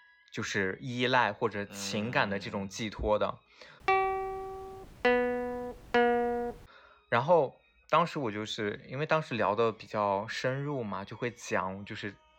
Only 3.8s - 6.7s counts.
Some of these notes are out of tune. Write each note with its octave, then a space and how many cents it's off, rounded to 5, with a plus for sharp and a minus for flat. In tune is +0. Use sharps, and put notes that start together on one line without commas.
G4 -40
B3 -10
A#3 +45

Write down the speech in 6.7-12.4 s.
然后。当时我就是因为当时聊的比较深入嘛，就会讲，就是